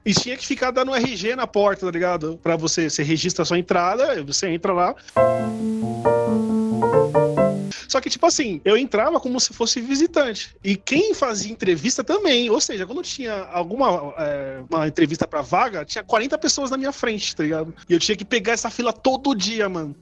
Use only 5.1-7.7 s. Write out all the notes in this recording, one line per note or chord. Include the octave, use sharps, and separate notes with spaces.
A#2 C5 E5
A3
A3
A#2
A#2 A#4 D5
A3
A3
A#2
A#4
D3 A4 C5
D3 A#4 D5
G3 C5 E5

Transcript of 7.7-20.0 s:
Só que, tipo assim, eu entrava como se fosse visitante. E quem fazia entrevista também. Ou seja, quando tinha alguma é, uma entrevista pra vaga, tinha 40 pessoas na minha frente, tá ligado? E eu tinha que pegar essa fila todo dia, mano.